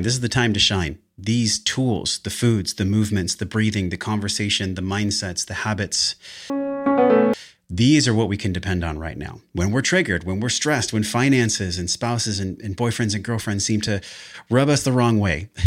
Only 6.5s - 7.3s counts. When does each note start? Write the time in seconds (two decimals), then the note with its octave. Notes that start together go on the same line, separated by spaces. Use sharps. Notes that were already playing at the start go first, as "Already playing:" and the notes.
Already playing: C#4
6.86 C#4
6.98 B3
7.10 A3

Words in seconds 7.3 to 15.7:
these are what we can depend on right now. When we're triggered, when we're stressed, when finances and spouses and, and, boyfriends and girlfriends seem to rub us the wrong way,